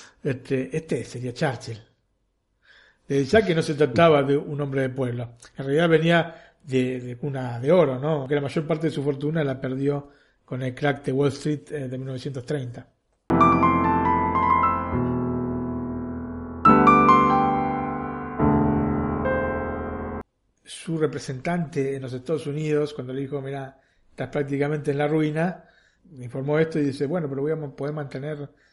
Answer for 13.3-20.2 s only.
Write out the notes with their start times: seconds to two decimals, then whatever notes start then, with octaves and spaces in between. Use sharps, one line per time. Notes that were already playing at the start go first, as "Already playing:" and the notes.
Already playing: F1 F2 C3 E3 B3
13.41 D6
13.52 D6
13.63 C6
13.84 A5
14.05 B5
14.35 C6
14.43 B5
14.50 C6
14.63 E6
14.92 E1 E2 B2
16.65 D2 D3 G3 B3 E6
16.87 D6
17.09 C6
17.30 G5
18.39 E1 D2 D3
19.25 C5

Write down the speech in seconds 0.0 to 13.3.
Este, este sería Churchill. Desde ya que no se trataba de un hombre de pueblo. En realidad venía de, de cuna de oro, ¿no? Que la mayor parte de su fortuna la perdió con el crack de Wall Street eh, de 1930.